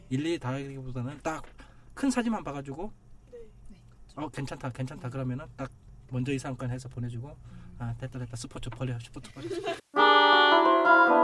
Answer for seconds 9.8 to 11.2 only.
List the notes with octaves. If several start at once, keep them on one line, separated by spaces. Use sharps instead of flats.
D4 G4 G#4 A#4
F#4
E4
C5
E4 F5 B5
B3 D4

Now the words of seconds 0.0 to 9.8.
일일이 다 하기보다는 딱 큰 사진만 봐가지고 네. 어 괜찮다 괜찮다 그러면은 딱 먼저 이상권 해서 보내주고 아 됐다 됐다. 스포츠 버려 스포츠 버려.